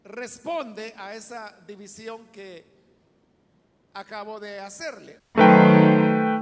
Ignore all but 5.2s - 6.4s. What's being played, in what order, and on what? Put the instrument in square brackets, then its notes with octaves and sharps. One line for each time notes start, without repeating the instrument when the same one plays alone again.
[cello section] D#3 F#3 C5 [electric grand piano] A3 B4 G5